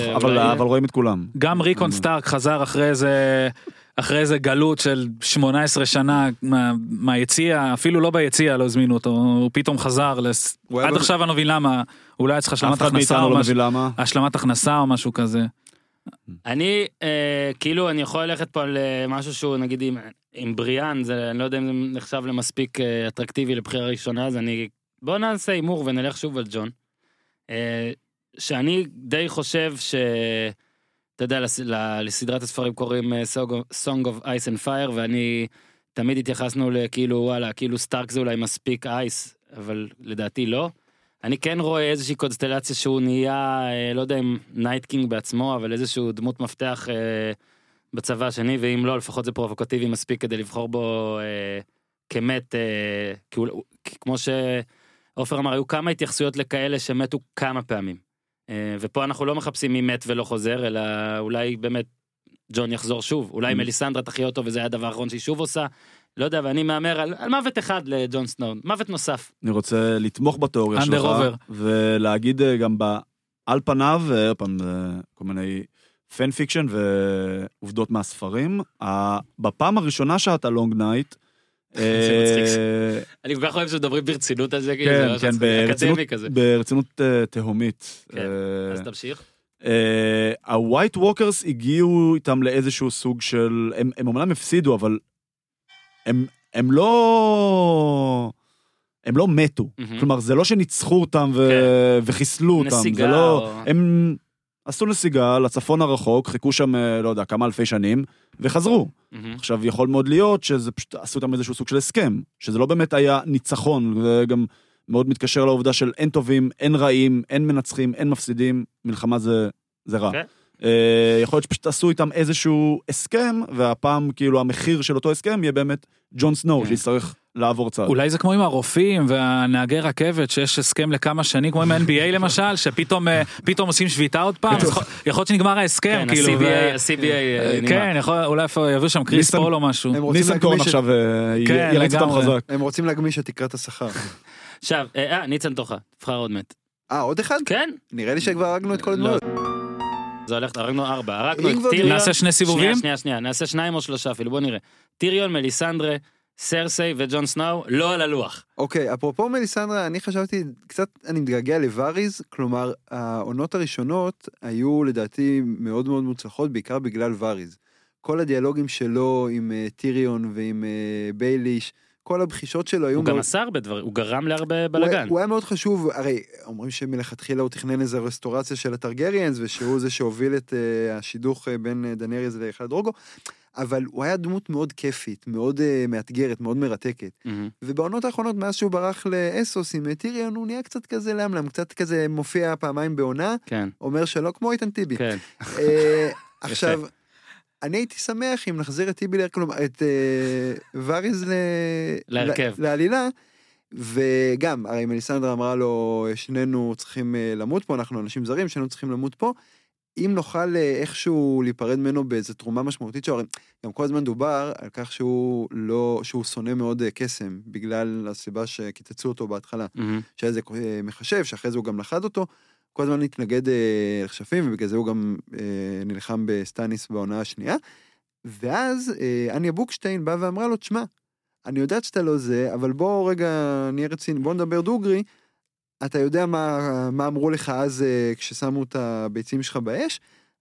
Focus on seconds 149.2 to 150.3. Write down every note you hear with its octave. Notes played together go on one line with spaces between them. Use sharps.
B2 F#3 A#3
C#6
D6
A#5
A5